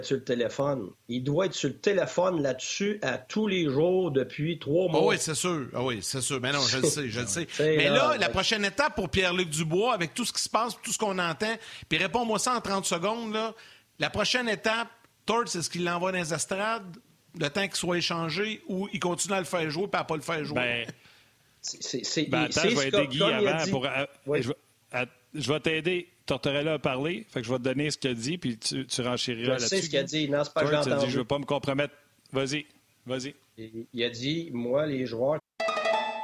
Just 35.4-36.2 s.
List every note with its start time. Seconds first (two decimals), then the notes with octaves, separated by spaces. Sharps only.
35.60 E5
35.68 D#6
35.77 D#5
35.85 E5
35.93 A5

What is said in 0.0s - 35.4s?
être sur le téléphone. Il doit être sur le téléphone là-dessus à tous les jours depuis trois mois. Ah oui, c'est sûr. Ah oui, c'est sûr. Mais non, je le sais, je le sais. Mais là, la prochaine étape pour Pierre-Luc Dubois, avec tout ce qui se passe, tout ce qu'on entend, puis réponds-moi ça en 30 secondes, là. La prochaine étape, Tort, c'est ce qu'il l'envoie dans les estrades, le temps qu'il soit échangé, ou il continue à le faire jouer, puis à pas le faire jouer? Ben, c'est... Ben, attends, je vais aider Guy avant pour... Je vais t'aider Tortorella a parlé, fait que je vais te donner ce qu'il a dit, puis tu, tu renchériras là-dessus. Je sais ce qu'il a dit. Non, c'est pas que dit, Je veux pas me compromettre. Vas-y, vas-y. Il a dit, moi, les joueurs